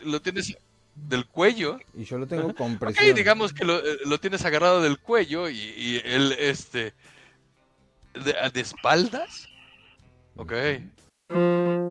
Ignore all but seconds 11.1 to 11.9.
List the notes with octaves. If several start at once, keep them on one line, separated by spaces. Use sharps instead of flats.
F3